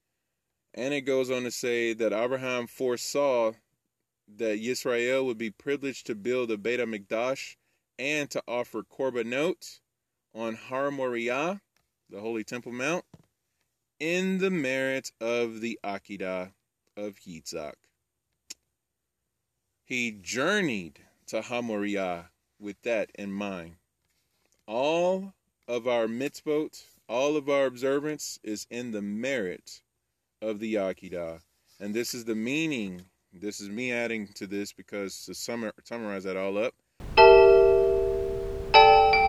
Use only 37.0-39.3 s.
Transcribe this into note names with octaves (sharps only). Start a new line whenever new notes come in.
G4 A#4 E5 A5
A4 D5 G5 A5
G5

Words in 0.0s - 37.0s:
And it goes on to say that Abraham foresaw that Yisrael would be privileged to build a Beit HaMikdash and to offer korbanot on Har Moriah, the Holy Temple Mount, in the merit of the Akedah of Yitzhak. He journeyed to Har Moriah with that in mind all of our mitzvot, all of our observance is in the merit of the Akedah. And this is the meaning. This is me adding to this because to summarize that all up,